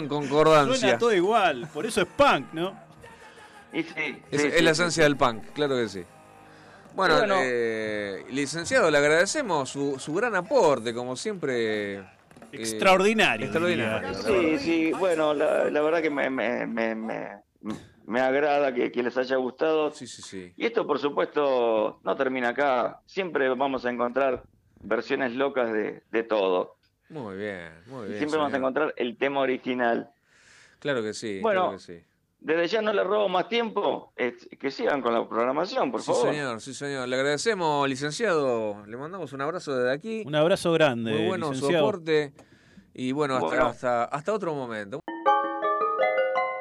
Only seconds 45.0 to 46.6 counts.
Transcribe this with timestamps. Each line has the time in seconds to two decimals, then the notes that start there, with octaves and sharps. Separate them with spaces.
45.08 E4
45.26 G#4 C#5 G#5 C#6
45.44 E4
45.62 G#4 D#5
45.81 A4
45.99 C5 D#5 F#5
46.18 C5
46.35 F#5 C6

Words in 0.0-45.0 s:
en concordancia. Suena todo igual. Por eso es punk, ¿no? Sí, Es, sí, es sí, la sí. esencia del punk, claro que sí. Bueno, Bueno. eh, licenciado, le agradecemos su, su gran aporte, como siempre. Extraordinario, extraordinario. Sí, sí, bueno, la, la verdad que me, me, me, me, me agrada que, que les haya gustado. Sí, sí, sí. Y esto, por supuesto, no termina acá. Siempre vamos a encontrar versiones locas de, de todo. Muy bien, muy Y bien. siempre vamos a encontrar el tema original. Claro que sí, Bueno, claro que sí. Desde ya no le robo más tiempo, es- que sigan con la programación, por Sí, favor. señor, sí, señor. Le agradecemos, licenciado. Le mandamos un abrazo desde aquí. Un abrazo grande, Muy bueno licenciado. soporte. Y bueno, hasta, Bueno. hasta, hasta otro momento.